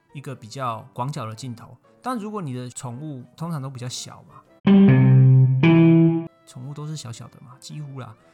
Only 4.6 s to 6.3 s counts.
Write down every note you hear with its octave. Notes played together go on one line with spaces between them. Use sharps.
G3
C3
E3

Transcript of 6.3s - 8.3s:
宠物都是小小的嘛，几乎啦，